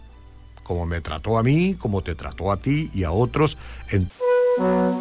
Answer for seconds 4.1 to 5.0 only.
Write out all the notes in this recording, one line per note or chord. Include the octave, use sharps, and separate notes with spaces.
B4
F#3 B3